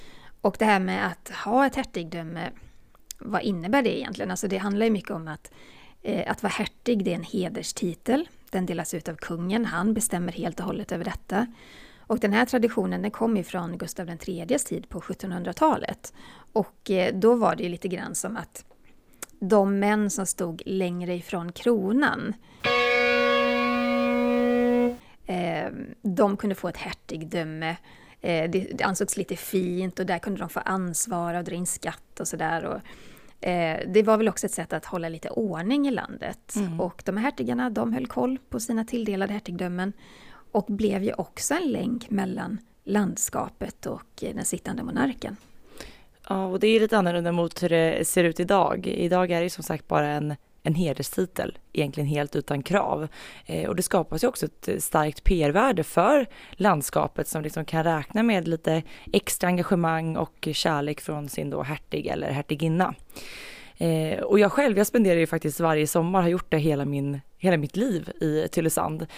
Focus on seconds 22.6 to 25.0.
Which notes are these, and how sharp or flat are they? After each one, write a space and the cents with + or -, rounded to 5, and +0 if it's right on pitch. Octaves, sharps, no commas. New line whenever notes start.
B3 -30 C#5 +0